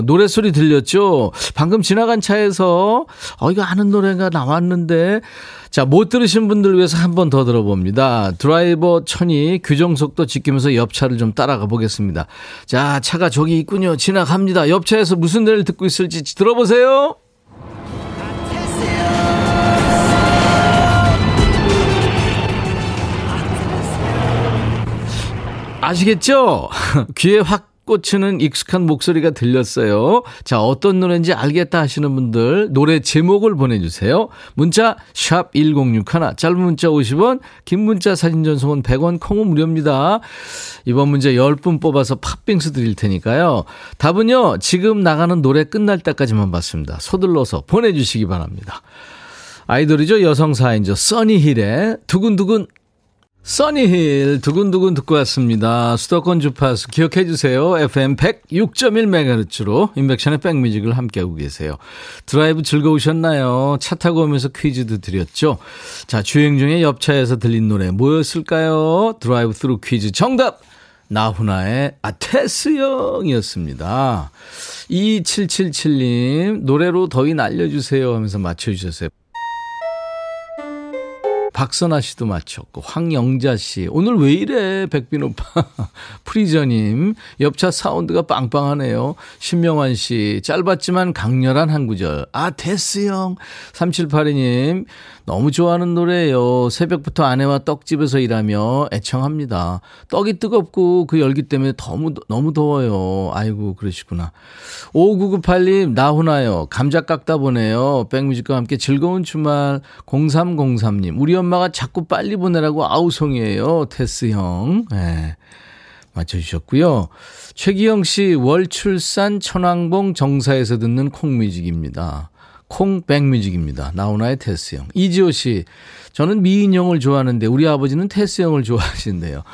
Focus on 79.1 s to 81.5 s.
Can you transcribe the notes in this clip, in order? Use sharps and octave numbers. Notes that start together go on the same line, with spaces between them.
A#5
E5
D4
C5
G#4 A4 C5 G5